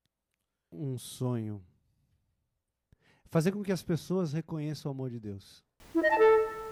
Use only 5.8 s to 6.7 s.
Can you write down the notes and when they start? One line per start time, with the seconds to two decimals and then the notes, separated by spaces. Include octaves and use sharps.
5.95 E4
6.03 D#5
6.11 A5
6.19 A4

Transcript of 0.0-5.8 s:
Um sonho. Fazer com que as pessoas reconheçam o amor de Deus.